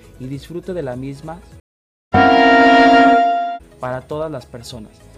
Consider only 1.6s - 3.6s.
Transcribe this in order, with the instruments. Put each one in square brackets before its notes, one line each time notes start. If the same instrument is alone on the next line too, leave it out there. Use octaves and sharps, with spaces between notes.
[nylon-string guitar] C4 C#4 F#5 [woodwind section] E4 A#4 [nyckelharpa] F5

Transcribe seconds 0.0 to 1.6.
y disfrute de la misma